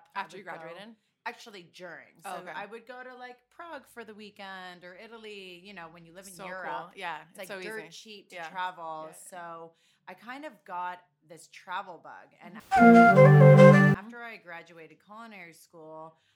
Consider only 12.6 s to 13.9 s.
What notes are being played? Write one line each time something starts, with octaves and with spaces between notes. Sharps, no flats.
G5
F3 A#3 F5
F5
D3 G3
C5
D5
C5
C5
D5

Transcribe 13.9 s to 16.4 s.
after I graduated culinary school,